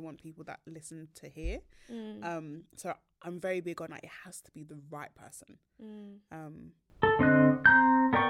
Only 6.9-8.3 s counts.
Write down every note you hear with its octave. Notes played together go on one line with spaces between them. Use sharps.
A4
D3 C4 D#5 F#6
C4 A#5 G6
B3 A#4 D5 G5 C#6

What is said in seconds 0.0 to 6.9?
want people that listen to hear. Mm. Um, so I'm very big on like it has to be the right person. Mm. Um,